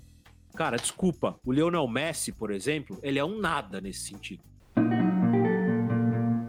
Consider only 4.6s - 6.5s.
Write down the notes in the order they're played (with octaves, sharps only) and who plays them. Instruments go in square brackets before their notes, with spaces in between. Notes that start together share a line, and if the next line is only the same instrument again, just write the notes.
[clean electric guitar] A#2 D#4
F#4
F#3 D#4
A#2
G4
F#3 A4
A#2
A#2
A#2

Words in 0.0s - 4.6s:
Cara, desculpa, o Lionel Messi, por exemplo, ele é um nada nesse sentido.